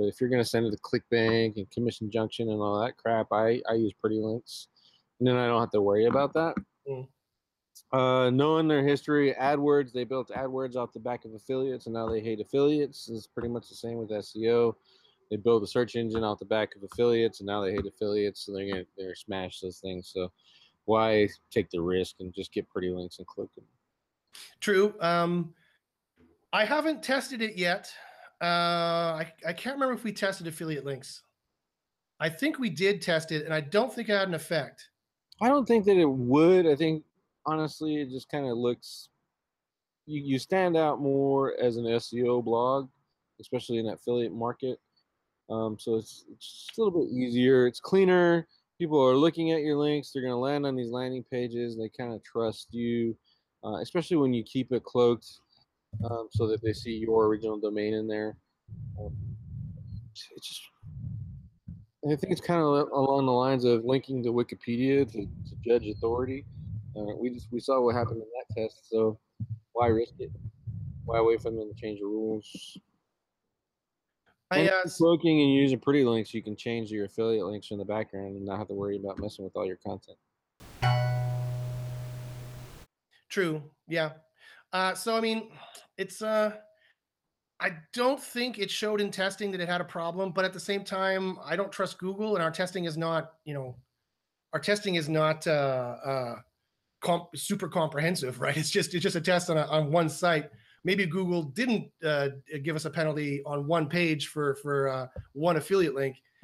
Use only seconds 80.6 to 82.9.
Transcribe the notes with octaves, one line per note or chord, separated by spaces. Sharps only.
B2 F#5 B5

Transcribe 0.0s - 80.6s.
But if you're going to send it to ClickBank and Commission Junction and all that crap, I, I use pretty links. And then I don't have to worry about that. Mm. Uh, knowing their history, AdWords, they built AdWords off the back of affiliates, and now they hate affiliates. It's pretty much the same with SEO. They build a search engine off the back of affiliates, and now they hate affiliates, so they're gonna they're smash those things. So why take the risk and just get pretty links and click them? True. Um, I haven't tested it yet. Uh, I, I can't remember if we tested affiliate links. I think we did test it, and I don't think it had an effect. I don't think that it would. I think honestly, it just kind of looks. You, you stand out more as an SEO blog, especially in that affiliate market. Um, so it's, it's a little bit easier. It's cleaner. People are looking at your links. They're going to land on these landing pages. They kind of trust you, uh, especially when you keep it cloaked um, so that they see your original domain in there. Um, it's just I think it's kind of along the lines of linking to Wikipedia to, to judge authority. Uh, we just we saw what happened in that test, so why risk it? Why wait for them to change the rules? I uh, looking and using pretty links, you can change your affiliate links in the background and not have to worry about messing with all your content.